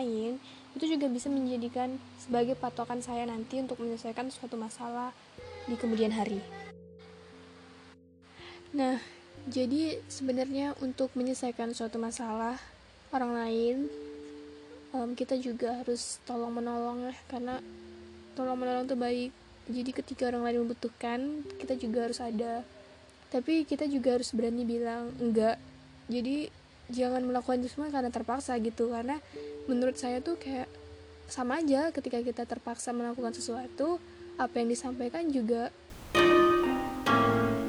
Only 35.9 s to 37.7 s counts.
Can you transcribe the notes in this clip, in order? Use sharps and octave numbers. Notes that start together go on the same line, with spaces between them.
D#4 F4 D5 D#5
C4 A#5
A2 A#3 C4 C#4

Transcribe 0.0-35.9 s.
lain itu juga bisa menjadikan sebagai patokan saya nanti untuk menyelesaikan suatu masalah di kemudian hari. Nah, jadi sebenarnya untuk menyelesaikan suatu masalah orang lain um, kita juga harus tolong menolong ya karena tolong menolong itu baik. Jadi ketika orang lain membutuhkan, kita juga harus ada. Tapi kita juga harus berani bilang enggak jadi jangan melakukan itu semua karena terpaksa gitu karena menurut saya tuh kayak sama aja ketika kita terpaksa melakukan sesuatu apa yang disampaikan juga